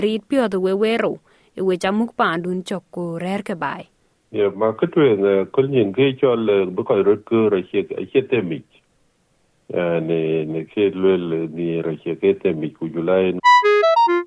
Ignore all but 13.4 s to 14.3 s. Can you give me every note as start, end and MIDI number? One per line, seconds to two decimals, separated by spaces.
13.45 13.59 83
13.64 13.80 68
13.83 13.93 76
13.96 14.04 82
14.08 14.19 65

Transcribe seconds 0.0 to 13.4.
rit pio de we wero e we chamuk pandun chok ku rer ke bai. Ye ma ku tu ne kul nyin ke chol bu ko ro ku ro che che temich ne ne ke lwel ni ra che ke te mi ku julain